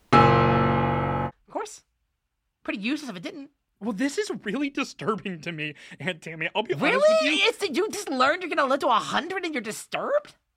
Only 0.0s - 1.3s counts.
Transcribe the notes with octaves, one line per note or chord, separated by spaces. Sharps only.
F#1 A#2 G#5 E6